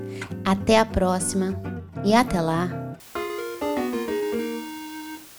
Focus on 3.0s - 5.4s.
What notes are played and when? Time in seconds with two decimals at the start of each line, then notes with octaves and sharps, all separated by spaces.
3.15 F4 G#4
3.30 G#4
3.38 A#4
3.61 D4 G#4
3.77 B3 F#4
3.92 A#3 F4
4.08 G#3 D#4
4.23 D#4
4.32 A#3
4.40 D#4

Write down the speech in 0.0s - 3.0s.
Até a próxima e até lá,